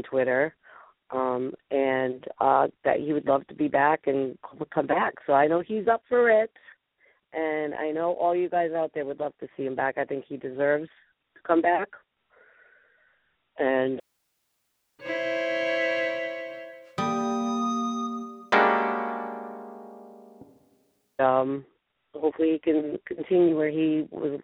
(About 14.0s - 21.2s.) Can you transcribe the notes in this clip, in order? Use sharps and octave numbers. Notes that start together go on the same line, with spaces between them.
E4 C5 C#5
G3 A#3 D#6
G3 G#3 A#3 C#4 D4 F#4